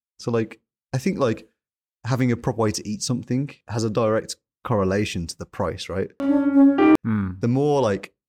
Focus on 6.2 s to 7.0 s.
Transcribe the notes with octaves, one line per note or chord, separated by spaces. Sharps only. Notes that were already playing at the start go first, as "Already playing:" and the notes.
Already playing: C#4
D4
C#4
D#4 G4